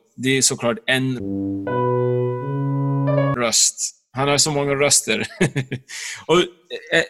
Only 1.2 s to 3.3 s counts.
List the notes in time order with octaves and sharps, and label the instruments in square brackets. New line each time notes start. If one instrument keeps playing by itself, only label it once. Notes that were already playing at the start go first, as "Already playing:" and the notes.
Already playing: [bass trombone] G2
[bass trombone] B2 [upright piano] B4
[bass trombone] C#3
[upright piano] D5
C#5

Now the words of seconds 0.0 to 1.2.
det är såklart en